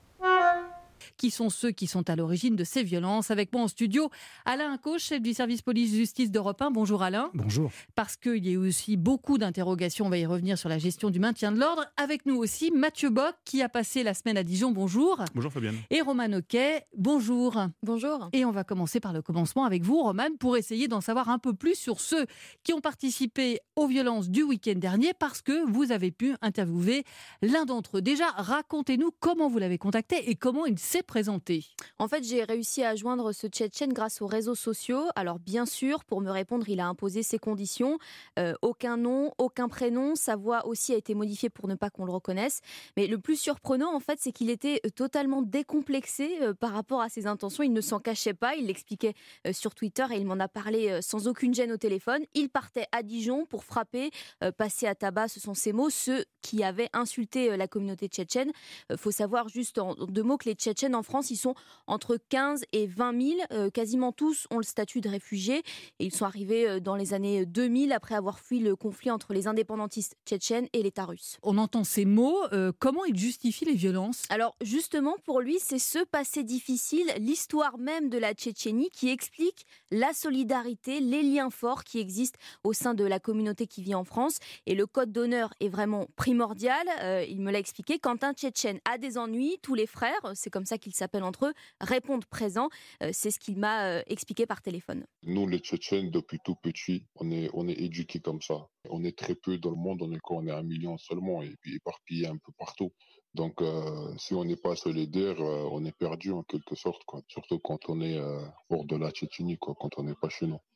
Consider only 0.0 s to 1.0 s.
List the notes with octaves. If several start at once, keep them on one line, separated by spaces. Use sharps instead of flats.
F#4
F4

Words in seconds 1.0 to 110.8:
Qui sont ceux qui sont à l'origine de ces violences? Avec moi en studio, Alain Coche, chef du service police-justice d'Europe 1. Bonjour Alain. Bonjour. Parce qu'il y a eu aussi beaucoup d'interrogations, on va y revenir sur la gestion du maintien de l'ordre avec nous aussi Mathieu Bock, qui a passé la semaine à Dijon. Bonjour. Bonjour Fabienne. Et Roman Oquet. Bonjour. Bonjour. Et on va commencer par le commencement avec vous, Roman, pour essayer d'en savoir un peu plus sur ceux qui ont participé aux violences du week-end dernier, parce que vous avez pu interviewer l'un d'entre eux. Déjà, racontez-nous comment vous l'avez contacté et comment il s'est présenté. En fait, j'ai réussi à joindre ce Tchétchène grâce aux réseaux sociaux. Alors, bien sûr, pour me répondre, il a imposé ses conditions. Euh, aucun nom, aucun prénom. Sa voix aussi a été modifiée pour ne pas qu'on le reconnaisse. Mais le plus surprenant, en fait, c'est qu'il était euh, totalement décomplexé euh, par rapport à ses intentions. Il ne s'en cachait pas. Il l'expliquait euh, sur Twitter et il m'en a parlé sans aucune gêne au téléphone. Il partait à Dijon pour frapper, passer à tabac, ce sont ces mots, ceux qui avaient insulté la communauté tchétchène. Il faut savoir juste en deux mots que les Tchétchènes en France, ils sont entre 15 et 20 000. quasiment tous ont le statut de réfugiés et ils sont arrivés dans les années 2000 après avoir fui le conflit entre les indépendantistes tchétchènes et l'État russe. Entend ces mots, euh, comment il justifie les violences? Alors justement, pour lui, c'est ce passé difficile, l'histoire même de la Tchétchénie qui explique la solidarité, les liens forts qui existent au sein de la communauté qui vit en France. Et le code d'honneur est vraiment primordial. Euh, il me l'a expliqué. Quand un Tchétchène a des ennuis, tous les frères, c'est comme ça qu'ils s'appellent entre eux, répondent présents. Euh, c'est ce qu'il m'a expliqué par téléphone. Nous, les Tchétchènes, depuis tout petit, on est, on est éduqués comme ça. On est très peu dans le monde, on est On est un million seulement et puis éparpillés un peu partout. Donc, euh, si on n'est pas solidaire, euh, on est perdu en quelque sorte, quoi. Surtout quand on est euh, hors de la Tchétchénie, quand on n'est pas chez nous.